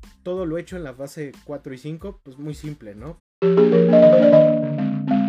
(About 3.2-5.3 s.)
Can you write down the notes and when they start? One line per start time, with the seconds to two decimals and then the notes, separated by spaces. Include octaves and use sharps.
3.42 F3 G4
3.57 A#3 D4 G#4
3.72 F3 A#4
3.88 A#3 D4 D#5
4.02 D#3 D#5
4.13 C5
4.18 A#3 D4 D5
4.32 D#3 D#5
4.47 A#3 D4
4.62 D3
4.78 G#3 C4
4.93 D3
5.07 G#3 C4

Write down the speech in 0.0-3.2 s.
todo lo hecho en la fase 4 y 5, pues muy simple, ¿no?